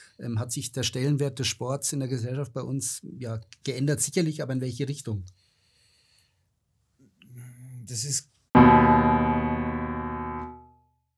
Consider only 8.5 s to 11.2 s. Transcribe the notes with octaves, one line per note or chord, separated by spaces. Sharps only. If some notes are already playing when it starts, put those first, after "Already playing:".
D#2 B2